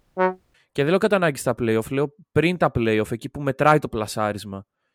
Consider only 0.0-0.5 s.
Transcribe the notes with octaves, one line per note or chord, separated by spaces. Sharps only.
F#3